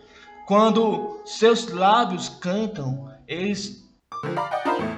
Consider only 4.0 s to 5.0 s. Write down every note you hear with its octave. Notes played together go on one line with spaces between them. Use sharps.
D6
D3 D#3 F3
D5 F5 A#5 B5 D6
D5 D#5 F#5 G5
D4 D#4 F4 A#4 C5 B5
E2 A2 A3